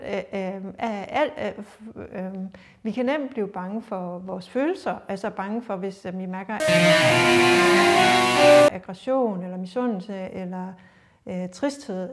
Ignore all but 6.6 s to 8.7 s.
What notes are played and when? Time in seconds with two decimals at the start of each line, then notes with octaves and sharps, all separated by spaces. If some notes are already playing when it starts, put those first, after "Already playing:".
Already playing: D#4
6.68 F3
6.79 F3
6.90 E3
7.01 C3
7.06 A#2
7.10 B2 F4
7.24 B2
7.39 B2
7.52 F#2
7.74 G2
7.95 B2 F#4
8.36 C3 D4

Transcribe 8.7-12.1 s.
aggression, eller misundelse, eller øh, tristhed.